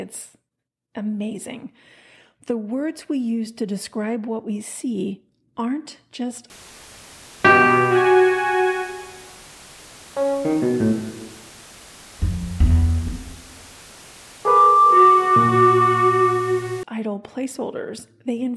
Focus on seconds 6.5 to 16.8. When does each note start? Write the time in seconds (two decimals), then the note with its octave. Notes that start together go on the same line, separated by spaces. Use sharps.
7.44 B2 G4
7.90 F#4 G#5
10.17 C#4
10.45 D#3
10.62 B2
10.80 A2
12.22 F2
12.60 E2
13.06 C4
14.45 G#4 A#4 B4 D6
14.92 F#4
15.36 A#2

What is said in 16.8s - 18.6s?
idle placeholders, they in